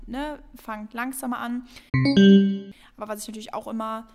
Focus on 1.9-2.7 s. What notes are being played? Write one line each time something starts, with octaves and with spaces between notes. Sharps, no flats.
C3
C#4
G3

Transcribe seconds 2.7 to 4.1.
Aber was ich natürlich auch immer